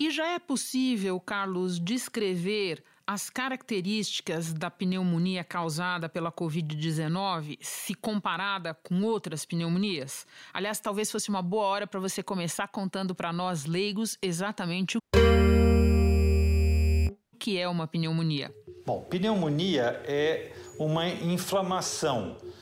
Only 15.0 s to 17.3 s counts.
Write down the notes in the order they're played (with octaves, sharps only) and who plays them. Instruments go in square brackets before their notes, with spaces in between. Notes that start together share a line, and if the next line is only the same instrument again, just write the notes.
[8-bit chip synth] D#2 [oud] G3 A#3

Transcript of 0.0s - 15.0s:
E já é possível, Carlos, descrever as características da pneumonia causada pela Covid-19 se comparada com outras pneumonias? Aliás, talvez fosse uma boa hora para você começar contando para nós leigos exatamente o